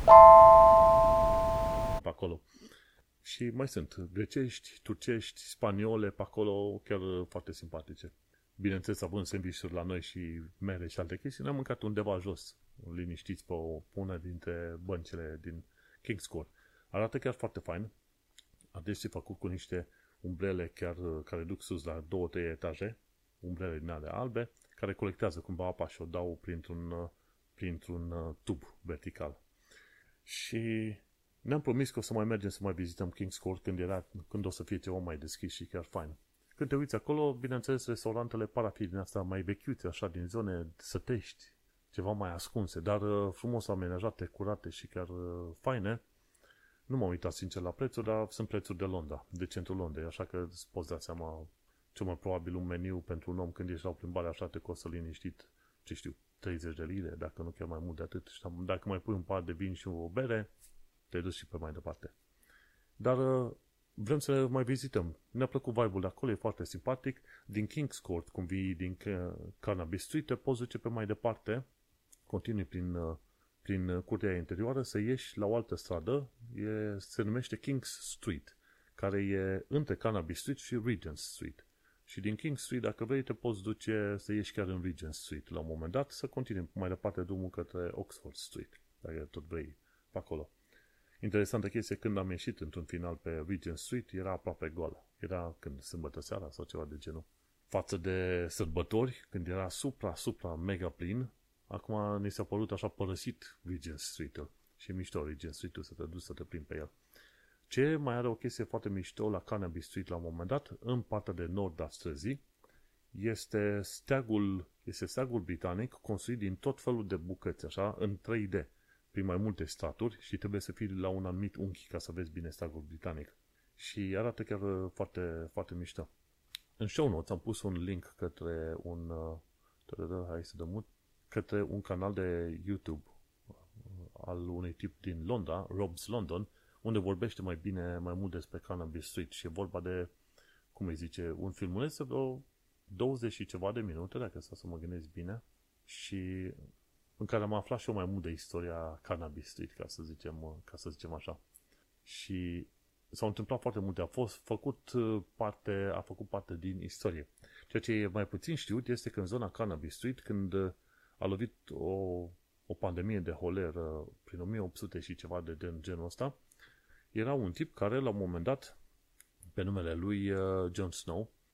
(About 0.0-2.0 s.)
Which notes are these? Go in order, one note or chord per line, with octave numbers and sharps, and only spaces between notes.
E5 A5 C6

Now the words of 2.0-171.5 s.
pe acolo. Și mai sunt grecești, turcești, spaniole pe acolo, chiar foarte simpatice bineînțeles, având sandwich la noi și mere și alte chestii, ne-am mâncat undeva jos, liniștiți pe, o, pe una dintre băncile din King's Court. Arată chiar foarte fain. Adesea făcut cu niște umbrele chiar care duc sus la două, trei etaje, umbrele din ale albe, care colectează cumva apa și o dau printr-un, printr-un uh, tub vertical. Și ne-am promis că o să mai mergem să mai vizităm King's Court când, era, când o să fie ceva mai deschis și chiar fain. Când te uiți acolo, bineînțeles, restaurantele par a fi din asta mai vechiuțe, așa, din zone sătești, ceva mai ascunse, dar uh, frumos amenajate, curate și chiar uh, faine. Nu m-am uitat sincer la prețuri, dar sunt prețuri de Londra, de centrul Londrei, așa că îți poți da seama cel mai probabil un meniu pentru un om când ești la o plimbare așa te costă liniștit, ce știu, 30 de lire, dacă nu chiar mai mult de atât. Și dacă mai pui un par de vin și o bere, te duci și pe mai departe. Dar uh, vrem să mai vizităm. Ne-a plăcut vibe-ul de acolo, e foarte simpatic. Din King's Court, cum vii din Cannabis Street, te poți duce pe mai departe, continui prin, uh, prin curtea interioară, să ieși la o altă stradă, e, se numește King's Street, care e între Cannabis Street și Regent Street. Și din King Street, dacă vrei, te poți duce să ieși chiar în Regent Street la un moment dat, să continui mai departe drumul către Oxford Street, dacă tot vrei pe acolo. Interesantă chestie, când am ieșit într-un final pe Regent Street, era aproape goală. Era când sâmbătă seara sau ceva de genul. Față de sărbători, când era supra, supra mega plin, acum ni s-a părut așa părăsit Regent Street-ul. Și e mișto Regent Street-ul să te duci să te plimbi pe el. Ce mai are o chestie foarte mișto la Cannabis Street la un moment dat, în partea de nord a străzii, este steagul, este steagul britanic construit din tot felul de bucăți, așa, în 3D, prin mai multe staturi și trebuie să fii la un anumit unchi ca să vezi bine steagul britanic. Și arată chiar foarte, foarte mișto. În show notes am pus un link către un, uh, hai să dăm către un canal de YouTube uh, al unui tip din Londra, Rob's London, unde vorbește mai bine, mai mult despre Cannabis Street și e vorba de, cum îi zice, un filmuleț de vreo 20 și ceva de minute, dacă să mă gândesc bine, și în care am aflat și eu mai mult de istoria Cannabis Street, ca să zicem, ca să zicem așa. Și s-au întâmplat foarte multe, a fost făcut parte, a făcut parte din istorie. Ceea ce e mai puțin știut este că în zona Cannabis Street, când a lovit o, o pandemie de holeră prin 1800 și ceva de, de genul ăsta, era un tip care, la un moment dat, pe numele lui uh, Jon Snow,